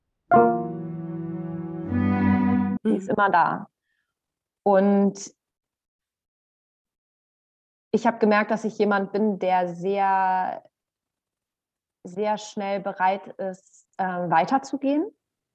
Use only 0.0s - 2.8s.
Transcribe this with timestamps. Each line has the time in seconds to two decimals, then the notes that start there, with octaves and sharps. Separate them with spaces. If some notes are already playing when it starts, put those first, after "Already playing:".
0.31 E3 F#3 A#3 F4 F5
1.87 G2 B3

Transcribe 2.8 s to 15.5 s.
die mhm. ist immer da. Und ich habe gemerkt, dass ich jemand bin, der sehr, sehr schnell bereit ist, äh, weiterzugehen.